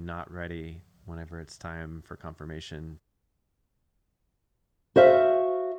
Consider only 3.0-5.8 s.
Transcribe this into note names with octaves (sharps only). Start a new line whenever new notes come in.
F#4 C5 E5 F5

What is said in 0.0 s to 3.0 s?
not ready whenever it's time for confirmation